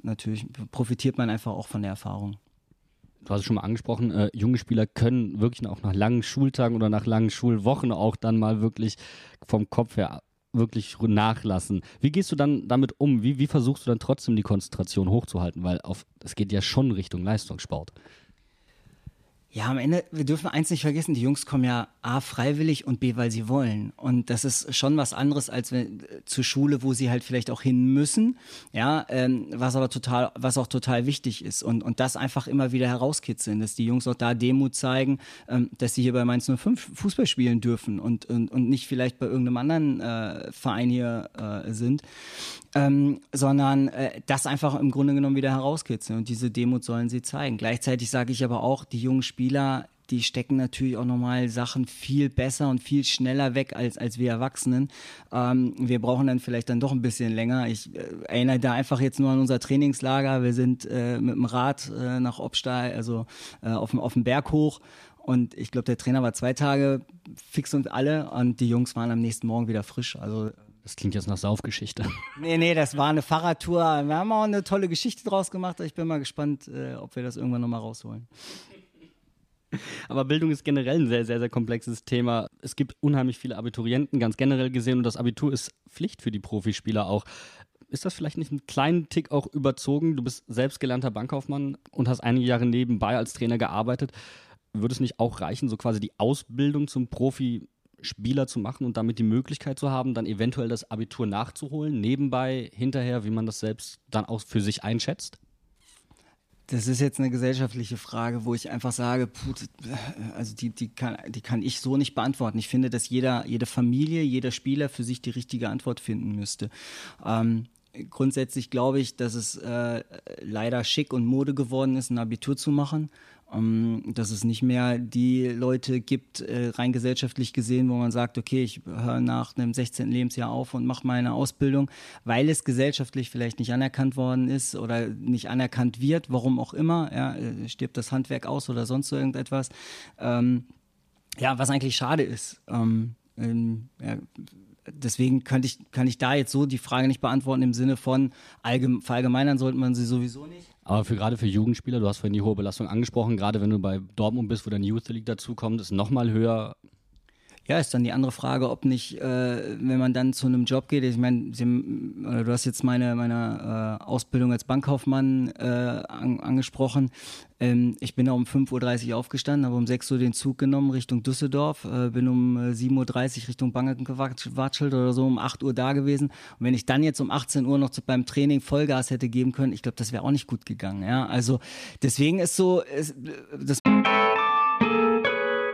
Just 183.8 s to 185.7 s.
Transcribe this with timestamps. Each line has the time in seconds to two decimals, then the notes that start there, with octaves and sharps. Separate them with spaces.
183.86 G#3 C4
184.05 A4 B4 C#5 E5 G5
184.36 A5 D6
184.81 A#3 G#4 A4
185.25 G#4 B4 C#5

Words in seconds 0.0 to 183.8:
natürlich profitiert man einfach auch von der Erfahrung du hast es schon mal angesprochen, äh, junge Spieler können wirklich auch nach langen Schultagen oder nach langen Schulwochen auch dann mal wirklich vom Kopf her wirklich nachlassen. Wie gehst du dann damit um? Wie, wie versuchst du dann trotzdem die Konzentration hochzuhalten? Weil es geht ja schon Richtung Leistungssport. Ja, am Ende, wir dürfen eins nicht vergessen, die Jungs kommen ja A, freiwillig und B, weil sie wollen. Und das ist schon was anderes als wenn, äh, zur Schule, wo sie halt vielleicht auch hin müssen, ja, ähm, was aber total, was auch total wichtig ist. Und, und das einfach immer wieder herauskitzeln, dass die Jungs auch da Demut zeigen, ähm, dass sie hier bei Mainz 05 Fußball spielen dürfen und, und, und nicht vielleicht bei irgendeinem anderen äh, Verein hier äh, sind ähm, sondern äh, das einfach im Grunde genommen wieder herauskitzeln und diese Demut sollen sie zeigen. Gleichzeitig sage ich aber auch, die jungen Spieler, die stecken natürlich auch nochmal Sachen viel besser und viel schneller weg als, als wir Erwachsenen. Ähm, wir brauchen dann vielleicht dann doch ein bisschen länger. Ich äh, erinnere da einfach jetzt nur an unser Trainingslager. Wir sind äh, mit dem Rad äh, nach Obstahl, also äh, auf, dem, auf dem Berg hoch und ich glaube, der Trainer war zwei Tage fix und alle und die Jungs waren am nächsten Morgen wieder frisch. Also das klingt jetzt nach Saufgeschichte. Nee, nee, das war eine Fahrradtour. Wir haben auch eine tolle Geschichte draus gemacht. Ich bin mal gespannt, äh, ob wir das irgendwann nochmal rausholen. Aber Bildung ist generell ein sehr, sehr, sehr komplexes Thema. Es gibt unheimlich viele Abiturienten, ganz generell gesehen, und das Abitur ist Pflicht für die Profispieler auch. Ist das vielleicht nicht einen kleinen Tick auch überzogen? Du bist selbst gelernter Bankkaufmann und hast einige Jahre nebenbei als Trainer gearbeitet. Würde es nicht auch reichen, so quasi die Ausbildung zum Profi Spieler zu machen und damit die Möglichkeit zu haben, dann eventuell das Abitur nachzuholen, nebenbei, hinterher, wie man das selbst dann auch für sich einschätzt? Das ist jetzt eine gesellschaftliche Frage, wo ich einfach sage, puh, also die, die, kann, die kann ich so nicht beantworten. Ich finde, dass jeder, jede Familie, jeder Spieler für sich die richtige Antwort finden müsste. Ähm, grundsätzlich glaube ich, dass es äh, leider schick und Mode geworden ist, ein Abitur zu machen. Ähm, dass es nicht mehr die Leute gibt, äh, rein gesellschaftlich gesehen, wo man sagt, okay, ich höre nach einem 16. Lebensjahr auf und mache meine Ausbildung, weil es gesellschaftlich vielleicht nicht anerkannt worden ist oder nicht anerkannt wird, warum auch immer, ja, äh, stirbt das Handwerk aus oder sonst so irgendetwas. Ähm, ja, was eigentlich schade ist. Ähm, ähm, ja, deswegen könnte ich, kann ich da jetzt so die Frage nicht beantworten im Sinne von allgemein, verallgemeinern sollte man sie sowieso nicht. Aber für gerade für Jugendspieler, du hast vorhin die hohe Belastung angesprochen, gerade wenn du bei Dortmund bist, wo deine Youth League dazukommt, ist nochmal höher. Ja, ist dann die andere Frage, ob nicht, äh, wenn man dann zu einem Job geht, ich meine, du hast jetzt meine, meine äh, Ausbildung als Bankkaufmann äh, an, angesprochen. Ähm, ich bin da um 5.30 Uhr aufgestanden, habe um 6 Uhr den Zug genommen Richtung Düsseldorf, äh, bin um äh, 7.30 Uhr Richtung Bangen gewatschelt oder so um 8 Uhr da gewesen. Und wenn ich dann jetzt um 18 Uhr noch zu, beim Training Vollgas hätte geben können, ich glaube, das wäre auch nicht gut gegangen. Ja? Also deswegen ist so, es, das